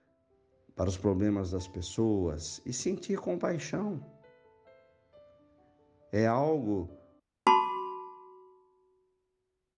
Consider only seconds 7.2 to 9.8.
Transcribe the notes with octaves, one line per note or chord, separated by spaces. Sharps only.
F#4 A5 B5 C6 D6